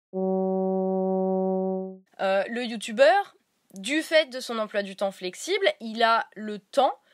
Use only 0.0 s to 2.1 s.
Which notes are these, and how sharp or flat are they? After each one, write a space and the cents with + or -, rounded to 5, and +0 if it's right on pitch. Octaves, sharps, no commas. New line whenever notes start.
F#3 +35